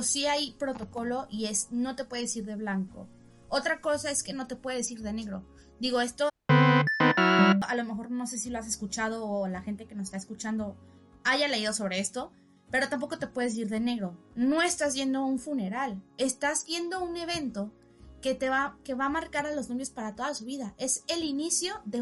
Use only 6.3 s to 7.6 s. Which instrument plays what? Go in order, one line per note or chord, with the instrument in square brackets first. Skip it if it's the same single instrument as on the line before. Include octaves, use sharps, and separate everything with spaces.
[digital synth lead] D3 [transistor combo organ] B3 C4
[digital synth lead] A6
[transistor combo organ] D#3 B3 C4
F#3 E4 F6
[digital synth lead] G3